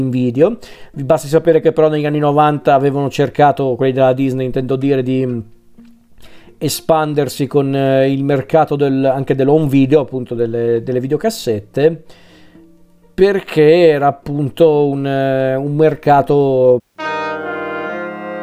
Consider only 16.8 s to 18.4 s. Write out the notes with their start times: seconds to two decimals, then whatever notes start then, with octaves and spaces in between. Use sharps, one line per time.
16.99 G2 D#3 D#4
17.42 F4
17.87 G#2 F3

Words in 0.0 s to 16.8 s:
invidio. Vi basti sapere che però negli anni 90 avevano cercato, quelli della Disney intendo dire, di espandersi con eh, il mercato del, anche dell'home video, appunto delle, delle videocassette, perché era appunto un, eh, un, mercato